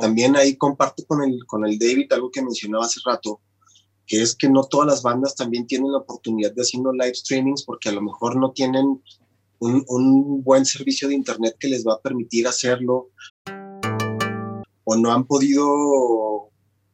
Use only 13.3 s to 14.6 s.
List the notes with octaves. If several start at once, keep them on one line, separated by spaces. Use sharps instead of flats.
G3
A2 D5
D5
G3 D5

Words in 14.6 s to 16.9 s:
o no han podido